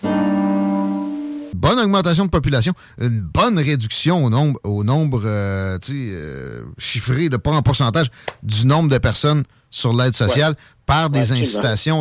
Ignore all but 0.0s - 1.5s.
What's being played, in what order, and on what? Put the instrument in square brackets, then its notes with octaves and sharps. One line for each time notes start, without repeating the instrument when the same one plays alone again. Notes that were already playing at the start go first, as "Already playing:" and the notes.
[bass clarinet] G3 [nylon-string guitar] A#3 D4 D#4